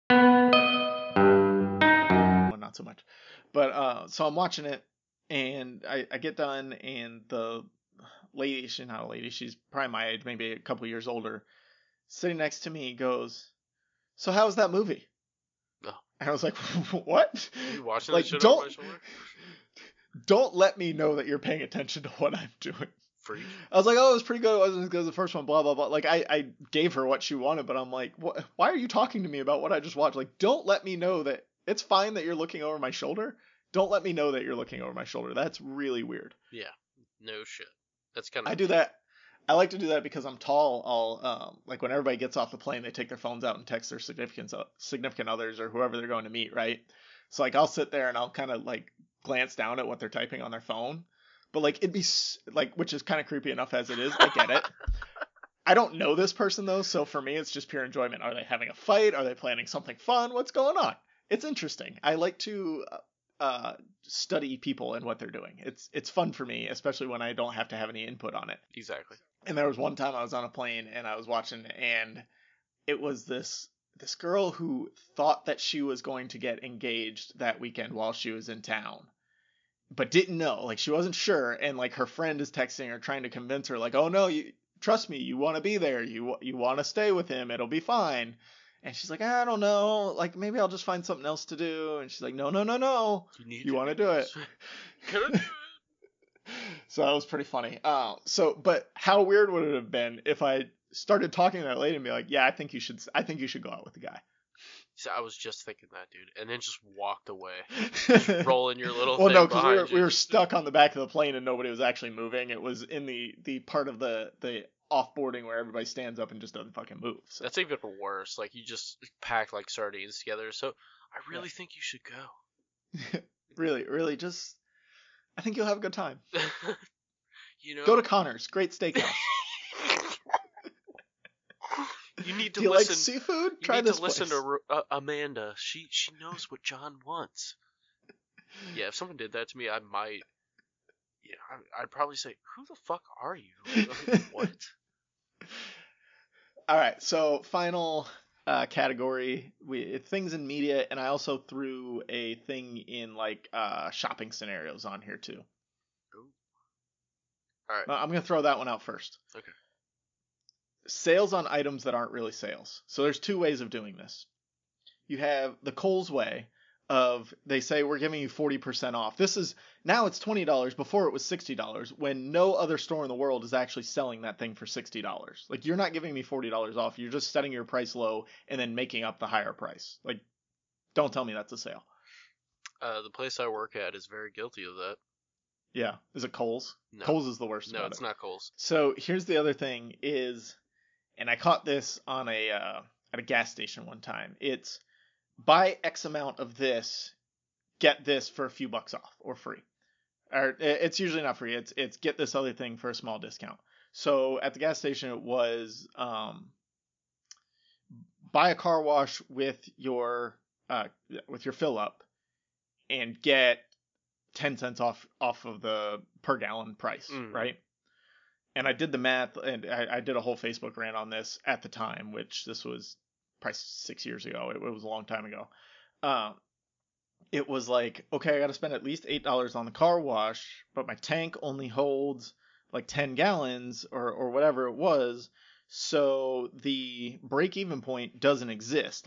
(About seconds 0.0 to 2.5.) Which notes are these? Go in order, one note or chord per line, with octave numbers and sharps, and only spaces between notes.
B3
D#5
G2
D#4
F#2